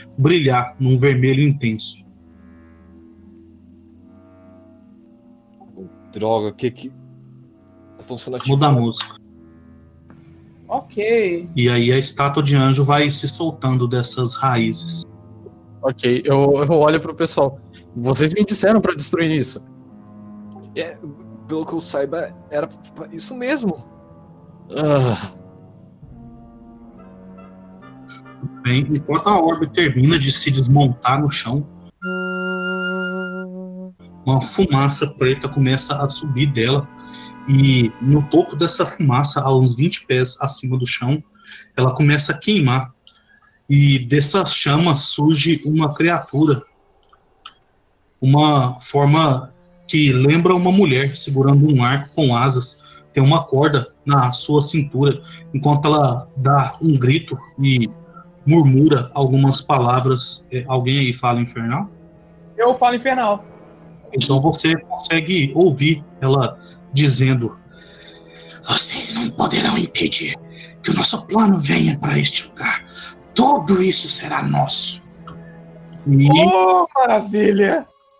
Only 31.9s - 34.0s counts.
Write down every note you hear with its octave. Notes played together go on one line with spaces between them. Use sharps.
F#3 F6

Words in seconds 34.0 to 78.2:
uma fumaça preta começa a subir dela. E no topo dessa fumaça, a uns 20 pés acima do chão, ela começa a queimar. E dessas chamas surge uma criatura. Uma forma que lembra uma mulher segurando um arco com asas. Tem uma corda na sua cintura, enquanto ela dá um grito e murmura algumas palavras. É, Alguém aí fala infernal? Eu falo infernal. Então você consegue ouvir ela dizendo: Vocês não poderão impedir que o nosso plano venha para este lugar. Tudo isso será nosso. E Oh, maravilha!